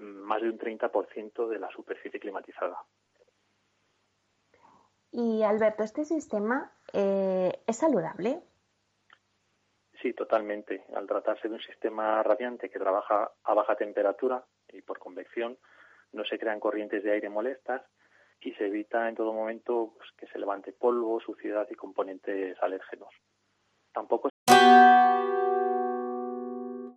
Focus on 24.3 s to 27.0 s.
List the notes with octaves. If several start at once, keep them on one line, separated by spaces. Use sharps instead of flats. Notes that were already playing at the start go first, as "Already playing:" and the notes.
B3 F#4 G4